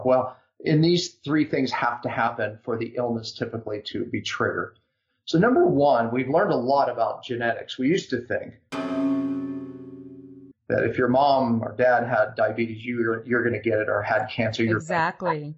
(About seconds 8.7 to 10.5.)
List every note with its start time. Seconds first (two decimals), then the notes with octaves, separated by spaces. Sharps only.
8.72 F#2 C3 C#4 G#4 A5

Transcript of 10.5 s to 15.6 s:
that if your mom or dad had diabetes, you're, you're going to get it or had cancer. You're exactly.